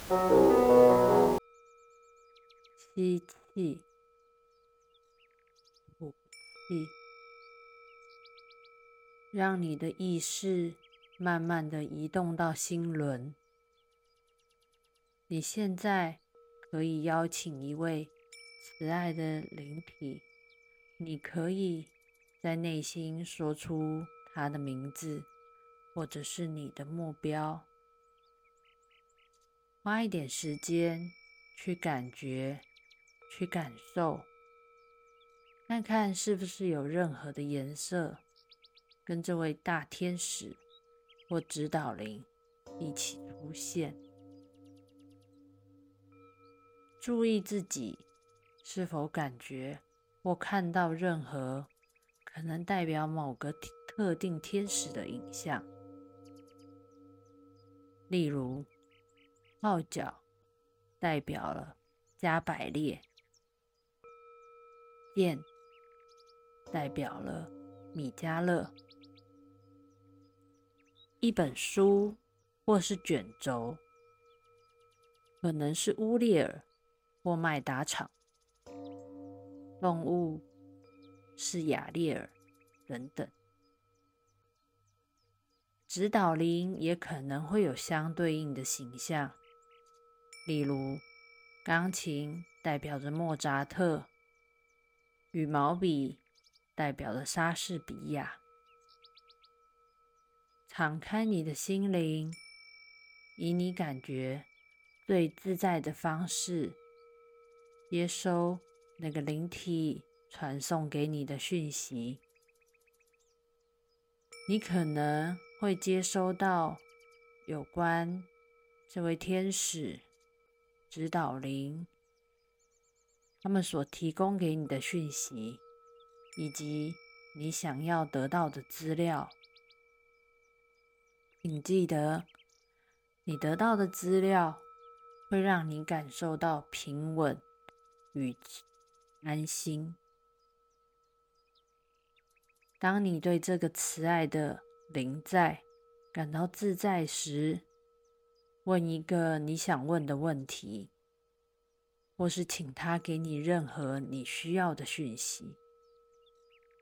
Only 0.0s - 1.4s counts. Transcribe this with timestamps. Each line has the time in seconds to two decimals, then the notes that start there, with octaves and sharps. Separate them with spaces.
0.10 F#3
0.30 C2
0.49 B3
0.69 B2
0.89 F#3
1.08 E2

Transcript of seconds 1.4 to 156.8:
吸气，吐气，让你的意识慢慢的移动到心轮。你现在可以邀请一位慈爱的灵体。你可以在内心说出他的名字，或者是你的目标，花一点时间去感觉、去感受，看看是不是有任何的颜色跟这位大天使或指导灵一起出现。注意自己是否感觉。或看到任何可能代表某个特定天使的影像，例如号角代表了加百列，剑代表了米迦勒，一本书或是卷轴可能是乌列尔或麦达场。动物是雅列尔等等，指导灵也可能会有相对应的形象，例如钢琴代表着莫扎特，羽毛笔代表着莎士比亚。敞开你的心灵，以你感觉最自在的方式接收。那个灵体传送给你的讯息，你可能会接收到有关这位天使指导灵他们所提供给你的讯息，以及你想要得到的资料。请记得，你得到的资料会让你感受到平稳与。安心，当你对这个慈爱的灵在感到自在时，问一个你想问的问题，或是请他给你任何你需要的讯息，